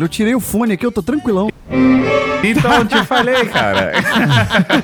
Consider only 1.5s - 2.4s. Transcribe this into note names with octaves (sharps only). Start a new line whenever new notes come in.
D#2 A#2 C4 G4
C#4 A4 C#5 D5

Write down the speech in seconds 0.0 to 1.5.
Eu tirei o fone aqui, eu tô tranquilão.